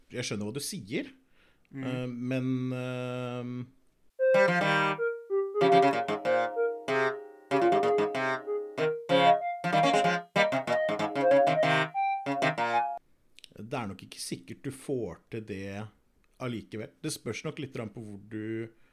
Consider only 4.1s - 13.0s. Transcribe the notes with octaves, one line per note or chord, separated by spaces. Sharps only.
C5
G3
F3
D#3 G3
A#4
G4
G#4
C#3 F3 G4
C#3 F3
C#3
A#2
G#2
A#2 C5
A#4
C3 G#4
C#3 G4
A#2 F4
G#2 G4
A#2 G#4
G#2
C3
G#4
C3 D#3 A#4
C#3 F3 C5
D#5
F5
F3
D#3 G3 F5
A#3 C#4
G#3 C4
F3 G#3
G3 A#3 D#5
C3
A#2 D#5
G#2
G#2
C#3
C5
C#3 C#5
C3 D#3
D#5
C3 D#3 F5
G5
C#3
C3 D#3
A#2 A#5
G#5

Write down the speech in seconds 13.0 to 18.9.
det er nok ikke sikkert du får til det allikevel. Det spørs nok litt på hvor du,